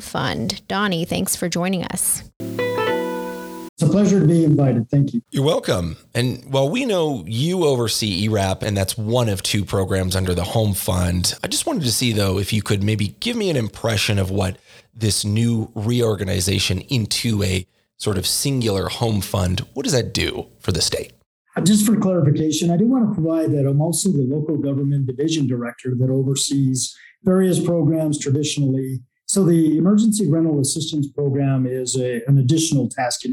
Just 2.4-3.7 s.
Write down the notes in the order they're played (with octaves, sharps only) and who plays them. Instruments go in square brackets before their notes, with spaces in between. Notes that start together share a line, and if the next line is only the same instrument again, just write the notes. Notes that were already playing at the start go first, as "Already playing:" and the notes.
Already playing: [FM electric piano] A2 F#3 C4 E4
[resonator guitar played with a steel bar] B4
A4
[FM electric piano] F#3 B3 E4 [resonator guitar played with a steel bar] B4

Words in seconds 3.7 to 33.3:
It's a pleasure to be invited. Thank you. You're welcome. And while we know you oversee ERAP, and that's one of two programs under the Home Fund, I just wanted to see, though, if you could maybe give me an impression of what this new reorganization into a sort of singular home fund, what does that do for the state? Uh, just for clarification, I do want to provide that I'm also the local government division director that oversees various programs traditionally. So the Emergency Rental Assistance Program is a, an additional tasking,